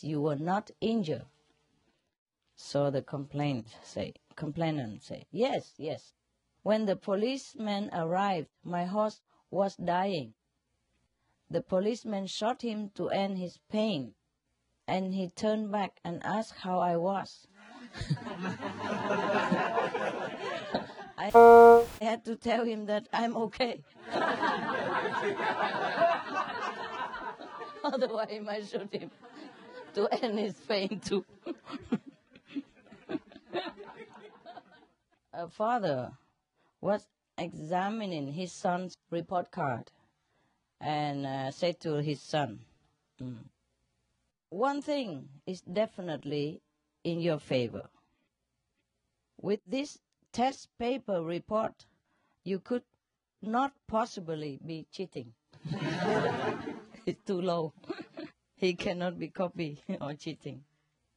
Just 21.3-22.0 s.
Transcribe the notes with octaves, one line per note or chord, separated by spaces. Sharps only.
A#3